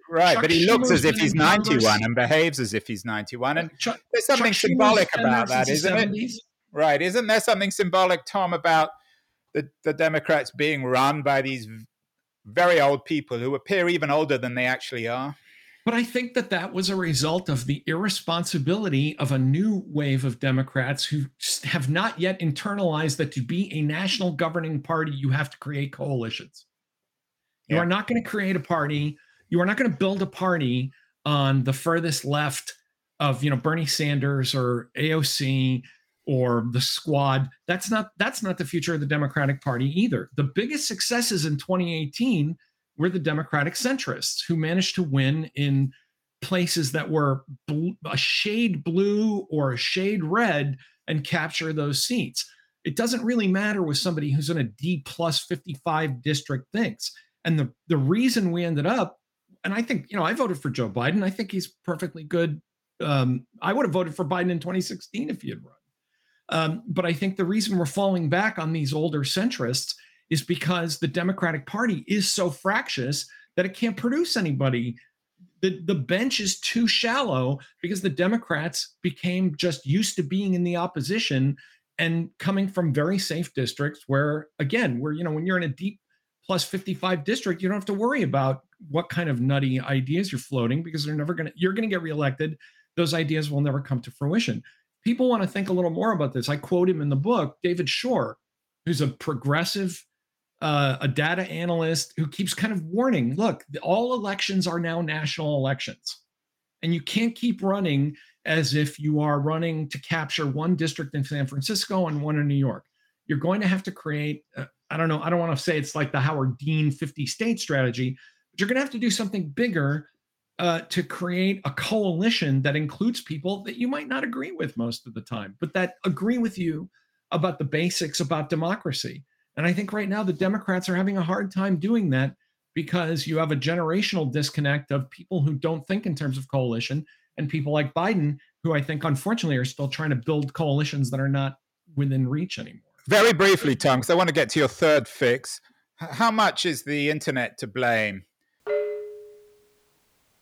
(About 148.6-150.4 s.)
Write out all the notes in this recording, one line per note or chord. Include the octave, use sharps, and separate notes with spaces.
G#4 D5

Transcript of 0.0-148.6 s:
Right, Chuck but he looks as if he's 91 and behaves as if he's 91. And Chuck, there's something Chuck symbolic about that, isn't 70s. it? Right, isn't there something symbolic, Tom, about the, the Democrats being run by these very old people who appear even older than they actually are? But I think that that was a result of the irresponsibility of a new wave of Democrats who have not yet internalized that to be a national governing party, you have to create coalitions. Yeah. You are not going to create a party. You are not going to build a party on the furthest left of you know Bernie Sanders or AOC or the squad. That's not that's not the future of the Democratic Party either. The biggest successes in 2018 were the Democratic centrists who managed to win in places that were blue, a shade blue or a shade red and capture those seats. It doesn't really matter with somebody who's in a D plus 55 district thinks. And the, the reason we ended up, and I think, you know, I voted for Joe Biden. I think he's perfectly good. Um, I would have voted for Biden in 2016 if he had run. Um, but I think the reason we're falling back on these older centrists is because the Democratic Party is so fractious that it can't produce anybody the, the bench is too shallow because the Democrats became just used to being in the opposition and coming from very safe districts where, again, where, you know, when you're in a D plus 55 district, you don't have to worry about what kind of nutty ideas you're floating because they're never going to, you're going to get reelected. Those ideas will never come to fruition. People want to think a little more about this. I quote him in the book, David Shor, who's a progressive uh, a data analyst who keeps kind of warning look, all elections are now national elections. And you can't keep running as if you are running to capture one district in San Francisco and one in New York. You're going to have to create, uh, I don't know, I don't want to say it's like the Howard Dean 50 state strategy, but you're going to have to do something bigger uh, to create a coalition that includes people that you might not agree with most of the time, but that agree with you about the basics about democracy. And I think right now the Democrats are having a hard time doing that because you have a generational disconnect of people who don't think in terms of coalition and people like Biden, who I think unfortunately are still trying to build coalitions that are not within reach anymore. Very briefly, Tom, because I want to get to your third fix. How much is the internet to blame